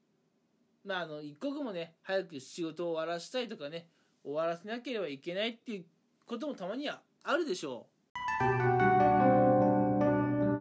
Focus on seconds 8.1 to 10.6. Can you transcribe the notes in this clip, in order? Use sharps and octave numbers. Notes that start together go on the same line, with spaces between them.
B5
A5
B2 G4 G5
F#4 F#5
G3 D4 F#4 F#5
D4 D5
B2 C4 C5
G3 D4
B2 D4 D5
G3 D4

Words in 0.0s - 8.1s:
まああの一刻もね早く仕事を終わらせたいとかね終わらせなければいけないっていうこともたまにはあるでしょ